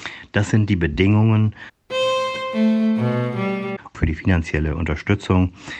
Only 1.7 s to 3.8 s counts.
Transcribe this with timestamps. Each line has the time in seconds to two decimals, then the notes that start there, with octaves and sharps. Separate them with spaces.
1.91 C5
2.53 A3
2.97 B2
3.36 G3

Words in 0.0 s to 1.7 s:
Das sind die Bedingungen